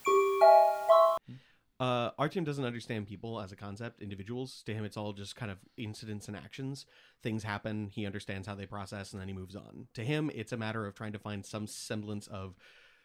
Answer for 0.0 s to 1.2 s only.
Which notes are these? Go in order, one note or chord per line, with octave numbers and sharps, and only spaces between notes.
G4 C#6 D7
D#5 E5 G#5 F6
E5 C6 C#6 E6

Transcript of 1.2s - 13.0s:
Mm. Uh, Artyom doesn't understand people as a concept, individuals. To him, it's all just kind of incidents and actions. Things happen, he understands how they process, and then he moves on. To him, it's a matter of trying to find some semblance of